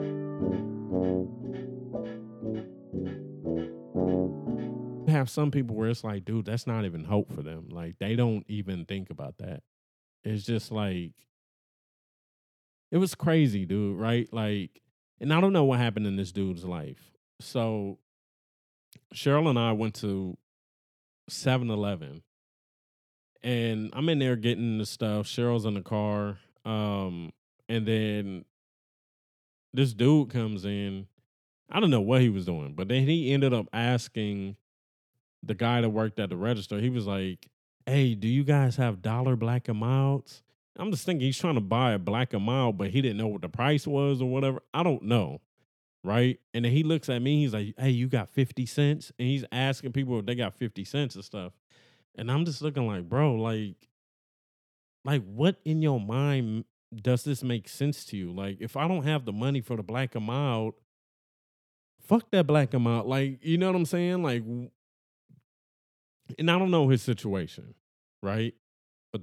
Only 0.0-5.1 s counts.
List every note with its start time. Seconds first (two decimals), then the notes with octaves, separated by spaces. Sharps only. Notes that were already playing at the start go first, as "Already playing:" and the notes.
Already playing: D3 G3 D4 A4 D5
0.40 F#2 A2 G3 D4
0.90 F#2 B2 F#3 A3
1.41 B2 G3 C#4
1.92 A3 E4 B4 D5
2.42 A2 F#3 C#4 F#4 C#5
2.93 F#2 D3 G3 B3 F#4
3.44 E2 B3 E4 A4 C#5
3.94 F#2 D3 A3 C#4 E4 G4
4.46 B2 A3 D4